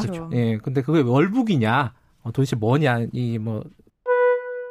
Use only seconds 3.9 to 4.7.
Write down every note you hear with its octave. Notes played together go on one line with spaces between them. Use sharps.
B4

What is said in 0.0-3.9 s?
그렇죠. 예, 근데 그게 월북이냐, 어, 도대체 뭐냐, 이 뭐,